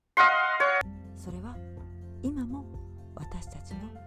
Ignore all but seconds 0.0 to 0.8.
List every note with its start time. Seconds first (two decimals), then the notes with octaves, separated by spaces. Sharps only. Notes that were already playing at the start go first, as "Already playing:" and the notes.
0.17 D#5 F5 F#5 C6
0.60 C#5